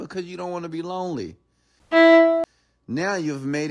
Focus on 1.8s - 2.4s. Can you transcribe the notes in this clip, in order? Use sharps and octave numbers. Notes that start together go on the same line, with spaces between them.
E4